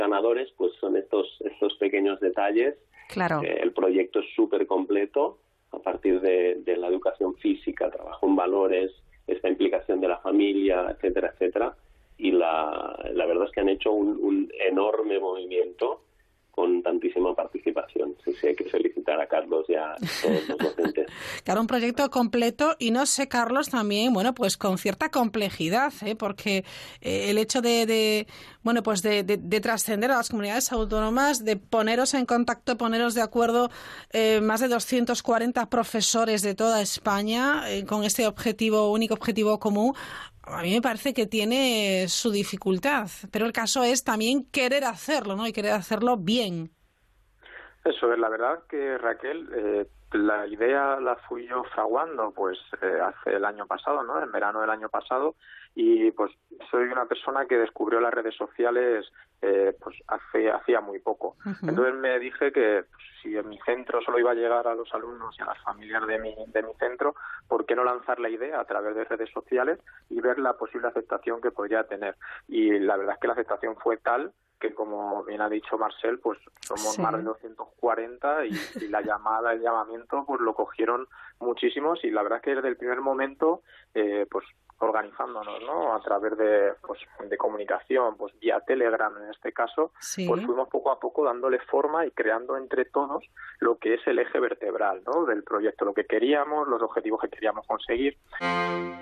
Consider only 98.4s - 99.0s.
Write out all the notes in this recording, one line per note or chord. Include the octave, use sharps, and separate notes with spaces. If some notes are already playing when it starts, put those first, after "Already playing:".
Already playing: F2 F3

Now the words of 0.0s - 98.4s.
ganadores, pues son estos, estos pequeños detalles. Claro. Eh, el proyecto es súper completo a partir de, de, la educación física, trabajo en valores, esta implicación de la familia, etcétera, etcétera. Y la, la verdad es que han hecho un, un enorme movimiento con tantísima participación. Sí, sí, hay que felicitar a Carlos y a todos los docentes. claro, un proyecto completo y no sé, Carlos, también, bueno, pues con cierta complejidad, ¿eh? porque eh, el hecho de, de, bueno, pues de, de, de, trascender a las comunidades autónomas, de poneros en contacto, poneros de acuerdo eh, más de 240 profesores de toda España eh, con este objetivo, único objetivo común, a mí me parece que tiene su dificultad, pero el caso es también querer hacerlo, ¿no? Y querer hacerlo bien. Eso es, la verdad que Raquel, eh, la idea la fui yo fraguando pues eh, hace el año pasado, ¿no? En verano del año pasado y pues soy una persona que descubrió las redes sociales eh, pues hace hacía muy poco. Uh -huh. Entonces me dije que pues, si en mi centro solo iba a llegar a los alumnos y a las familias de mi, de mi centro, ¿por qué no lanzar la idea a través de redes sociales y ver la posible aceptación que podría tener? Y la verdad es que la aceptación fue tal que como bien ha dicho Marcel, pues somos sí. más de 240 y, y, la llamada, el llamamiento, pues lo cogieron muchísimos y la verdad es que desde el primer momento, eh, pues organizándonos, ¿no? A través de, pues, de comunicación, pues vía Telegram en este caso, pues fuimos poco a poco dándole forma y creando entre todos lo que es el eje vertebral, ¿no? Del proyecto, lo que queríamos, los objetivos que queríamos conseguir.